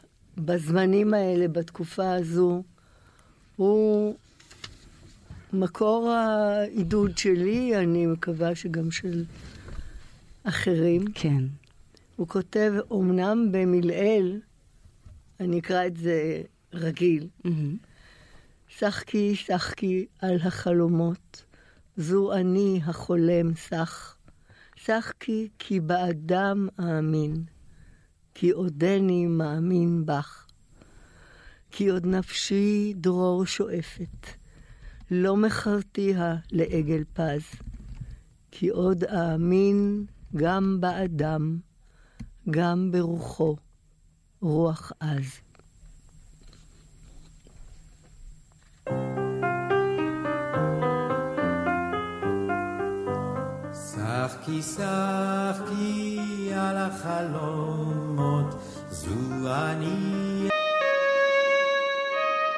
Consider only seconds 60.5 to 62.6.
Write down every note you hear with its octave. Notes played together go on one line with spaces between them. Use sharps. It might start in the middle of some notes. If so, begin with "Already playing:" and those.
Already playing: D#5
C#5
D#5